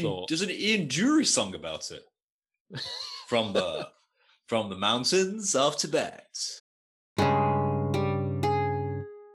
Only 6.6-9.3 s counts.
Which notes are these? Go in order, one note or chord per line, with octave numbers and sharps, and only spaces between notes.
G2 C#3 G#3
G3
G#4